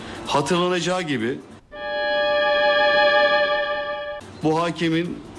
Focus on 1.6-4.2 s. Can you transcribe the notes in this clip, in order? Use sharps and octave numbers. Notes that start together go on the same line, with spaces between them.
D5 G#5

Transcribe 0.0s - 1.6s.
Hatırlanacağı gibi